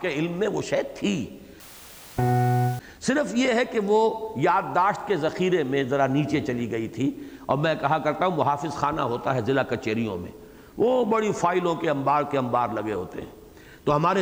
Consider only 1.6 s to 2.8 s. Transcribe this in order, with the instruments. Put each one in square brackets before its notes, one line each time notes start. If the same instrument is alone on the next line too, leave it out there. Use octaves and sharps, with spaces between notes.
[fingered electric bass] B2 [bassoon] F#4